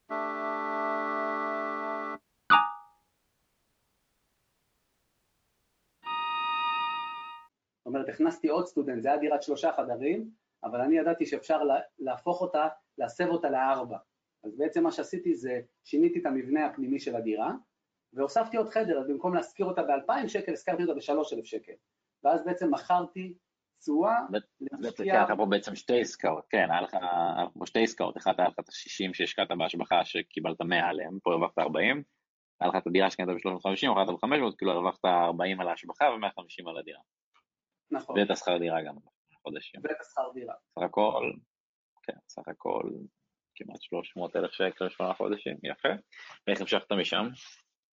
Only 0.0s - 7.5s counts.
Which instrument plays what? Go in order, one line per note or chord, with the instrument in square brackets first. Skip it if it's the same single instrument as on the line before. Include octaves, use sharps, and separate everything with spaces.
[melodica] A3 D4 G4 E5
[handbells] G#5 A#5 D6 D#6 F#6
[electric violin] A#5 D#6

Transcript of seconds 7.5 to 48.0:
זאת אומרת, הכנסתי עוד סטודנט, זה היה דירת שלושה חדרים, אבל אני ידעתי שאפשר להפוך אותה, להסב אותה לארבע. אז בעצם מה שעשיתי זה שיניתי את המבנה הפנימי של הדירה, והוספתי עוד חדר, אז במקום להשכיר אותה ב-2,000 שקל, השכרתי אותה ב-3,000 שקל. ואז בעצם מכרתי תשואה להשקיע... אתה פה בעצם שתי עסקאות, כן, היה לך פה שתי עסקאות, אחת היה לך את ה-60 שהשקעת בהשבחה שקיבלת 100 עליהם, פה הרווחת 40, היה לך את הדירה שקנית ב-350, מכרת ב-500, כאילו הרווחת 40 על ההשבחה ו-150 על הדירה. נכון. ואת השכר דירה גם חודשים. ואת השכר דירה. סך הכל, כן, סך הכל כמעט 300 אלף שקל לשמונה חודשים, יפה. ואיך המשכת משם?